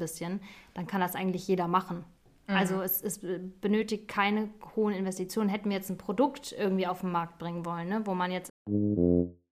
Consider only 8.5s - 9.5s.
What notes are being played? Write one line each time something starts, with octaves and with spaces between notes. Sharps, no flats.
G#2
F2